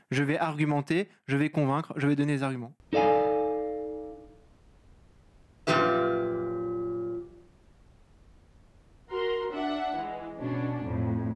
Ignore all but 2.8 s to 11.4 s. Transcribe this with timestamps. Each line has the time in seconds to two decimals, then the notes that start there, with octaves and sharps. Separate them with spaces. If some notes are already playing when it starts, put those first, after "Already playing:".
2.93 D#4 A4 D5 F5 G#5
5.67 F#2 A#2 F3 G4 B4 E5
9.10 F#4 A#4 C6
9.52 D4 E5 F#5
9.96 E3 G#3
10.39 B2 C#4 D4
10.84 F2 A2